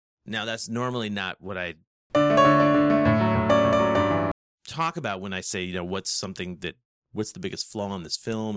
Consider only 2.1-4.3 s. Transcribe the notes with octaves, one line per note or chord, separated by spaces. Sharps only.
D3 D5
A3
C#5
D3
D4
D3
A3
A2
F#3
A2
C#4 D5
A2
D5
F#3
G2 D5
E3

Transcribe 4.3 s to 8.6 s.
talk about when I say, you know, what's something that, what's the biggest flaw in this film?